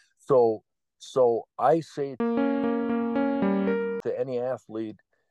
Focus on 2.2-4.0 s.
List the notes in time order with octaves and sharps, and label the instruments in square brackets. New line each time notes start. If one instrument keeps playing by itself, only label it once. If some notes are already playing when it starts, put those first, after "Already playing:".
Already playing: [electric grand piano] A#3
C#4
A#3
A#3
C#4
G3
A#4